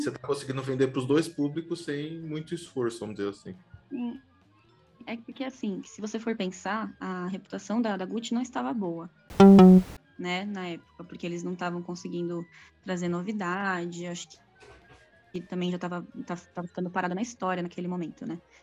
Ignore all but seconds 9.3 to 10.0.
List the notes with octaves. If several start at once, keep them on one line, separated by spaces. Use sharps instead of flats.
G3
F#3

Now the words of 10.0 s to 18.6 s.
né, na época, porque eles não estavam conseguindo trazer novidade. Acho que que também já estava tava ficando parada na história naquele momento, né?